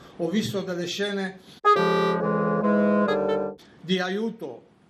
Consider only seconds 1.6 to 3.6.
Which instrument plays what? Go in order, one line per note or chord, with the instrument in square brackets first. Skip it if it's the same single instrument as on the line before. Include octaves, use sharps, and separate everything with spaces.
[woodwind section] G#4
F2 C#3 F3 G#3 G4
F2 C#3 E3 G#3
G#2 E3 G#3
D#2 D3 G3 G#4
A4